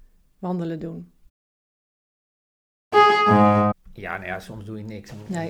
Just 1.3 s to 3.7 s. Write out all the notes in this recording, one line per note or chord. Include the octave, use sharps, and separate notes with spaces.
G#4
G#2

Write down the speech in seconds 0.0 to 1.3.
wandelen doen.